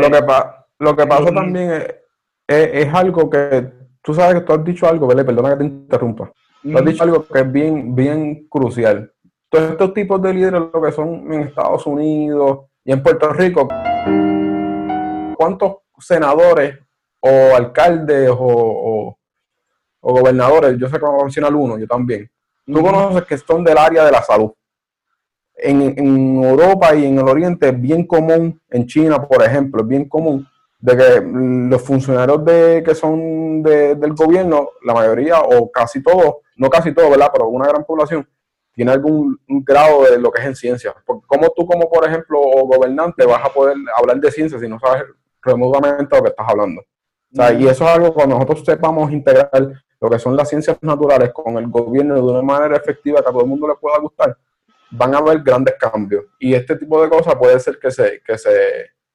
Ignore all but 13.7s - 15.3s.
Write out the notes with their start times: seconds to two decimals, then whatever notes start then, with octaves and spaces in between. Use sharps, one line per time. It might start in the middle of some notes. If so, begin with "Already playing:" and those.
Already playing: F1 D#2 E5
13.85 F5
14.05 G#2 D#3 G3
14.89 F#5